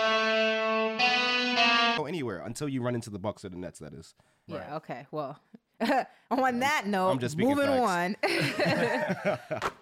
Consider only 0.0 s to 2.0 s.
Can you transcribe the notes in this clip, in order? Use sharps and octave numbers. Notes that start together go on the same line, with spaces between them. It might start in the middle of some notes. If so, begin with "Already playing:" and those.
Already playing: A3
B3
A#3